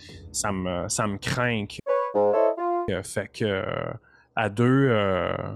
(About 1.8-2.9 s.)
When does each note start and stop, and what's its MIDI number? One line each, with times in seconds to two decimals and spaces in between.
1.87 2.06 71
1.87 2.06 73
2.14 2.30 44
2.33 2.48 64
2.33 2.48 69
2.33 2.48 72
2.33 2.48 73
2.33 2.48 75
2.33 2.48 76
2.57 2.82 65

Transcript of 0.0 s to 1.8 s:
ça me, ça me craint.